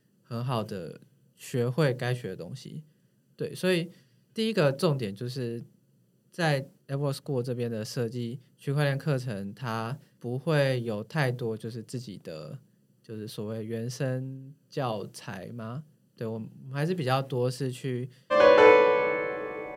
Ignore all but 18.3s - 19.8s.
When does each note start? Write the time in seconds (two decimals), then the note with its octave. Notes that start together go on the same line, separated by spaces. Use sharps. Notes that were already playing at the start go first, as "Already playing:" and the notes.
Already playing: C5 D5
18.40 B4 C#5
18.58 A4 B4